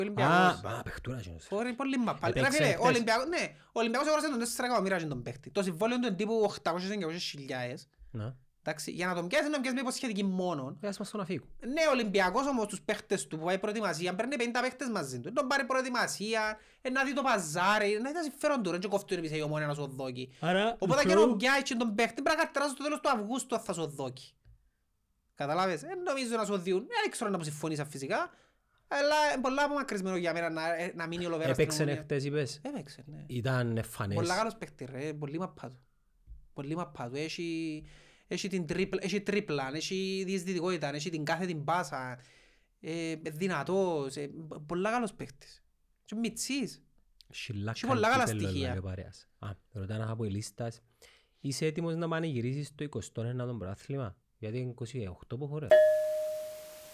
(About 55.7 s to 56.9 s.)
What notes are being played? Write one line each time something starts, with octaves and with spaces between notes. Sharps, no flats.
D#5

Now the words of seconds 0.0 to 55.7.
Α, Ολυμπιακός. α, παιχτούρα εκείνος. Φορεί πολύ μαπά. Ρε Έπαιξε φίλε, ο χτες. Ολυμπιακός, ναι, ο Ολυμπιακός αγόρασε τον 4 εκατομμύρια και τον παίχτη. Το συμβόλαιο του είναι τύπου 800-900 χιλιάδες. Να. Εντάξει, για να τον πιάσεις να τον πιάσεις με υποσχετική μόνο. Ε, ας μας τον αφήγουν. Ναι, ο Ολυμπιακός όμως τους παίχτες του που πάει προετοιμασία παίρνει 50 παίχτες μαζί του. Τον πάρει προετοιμασία, ε, να δει το παζάρι, να δει τα συμφέρον του, ρε, και κόφτει τον η ομόνια να σου δόκει. Άρα, Οπότε και θεωρώ- να πιάσεις και τον παίχτη πρέπει να κατράσει στο τέλος του Αυγούστου αν θα σου δόκει. Καταλάβες, δεν νομίζω να σου διούν, δεν ξέρω να μου συμφωνήσα φυσικά, αλλά είναι πολλά απομακρυσμένο για μένα να, ε, να μείνει ο Λοβέρας στην Έπαιξε ομόνια. χτες είπες; Έπαιξε, ναι. Ήταν εμφανές. Πολλά καλός παίχτης ρε, πολύ μαπάτο. Πολύ μαπάτο. Έχει, έχει, την τρίπλα, έχει τρίπλα, έχει διεσδυτικότητα, έχει την κάθε την πάσα. Ε, δυνατός, ε, πολλά καλός παίχτης. Και μητσής. Σιλάκα Έχει πολλά καλά κύπελλο, στοιχεία. λέει ο παρέας. Α, ρωτά ένα από η λίστας. Είσαι έτοιμος να πανηγυρίσεις το 21ο πρωτάθλημα; Γιατί είναι 28 που χωρές.